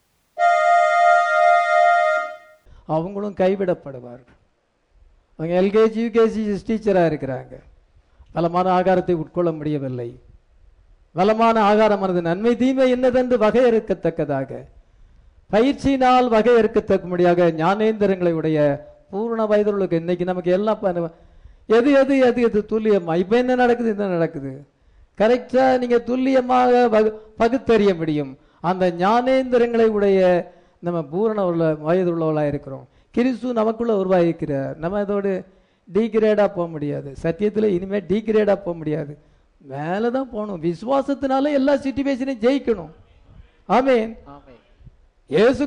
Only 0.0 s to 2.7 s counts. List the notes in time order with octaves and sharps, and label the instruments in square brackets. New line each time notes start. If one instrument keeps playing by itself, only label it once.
[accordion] D#5 F5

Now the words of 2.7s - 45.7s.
அவங்களும் கைவிடப்படுவார்கள். அவங்க எல்கேஜி யூகேஜி டீச்சராக இருக்கிறாங்க. பலமான ஆகாரத்தை உட்கொள்ள முடியவில்லை. பலமான ஆகாரமானது நன்மை தீமை என்னதென்று வகையறுக்கத்தக்கதாக. பயிற்சியினால் வகையறுக்கத்தக்கபடியாக ஞானேந்திரங்களை உடைய பூர்ண வயதுகளுக்கு இன்னைக்கு நமக்கு எல்லாம் எது எது எது எது துல்லியமா? இப்ப என்ன நடக்குது என்ன நடக்குது? கரெக்டா நீங்க துல்லியமாக பகுத்தறிய முடியும். அந்த ஞானேந்திரங்களை உடைய நம்ம பூரண உள்ள வயது உள்ளவளா இருக்கிறோம் கிறிஸ்து நமக்குள்ள உருவாகிக்கிறார் நம்ம அதோடு டீக்ரேடா போக முடியாது. சத்தியத்துல இனிமே டீக்ரேடா போக முடியாது. மேலே தான் போகணும். விசுவாசத்தினால எல்லா சிச்சுவேஷனையும் ஜெயிக்கணும். ஆமென். இயேசு